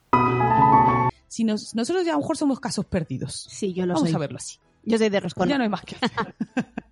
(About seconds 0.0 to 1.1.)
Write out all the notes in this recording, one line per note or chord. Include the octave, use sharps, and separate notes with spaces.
B2 B5 D#6
B2
A3 G#5
A5
C#3 B5
B2 A5 C#6
B2 A5 C#6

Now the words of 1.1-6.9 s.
Si nos- nosotros ya a lo mejor somos casos perdidos. Sí, yo lo Vamos soy. a verlo así. Yo soy de roscón. Ya no hay más que hacer.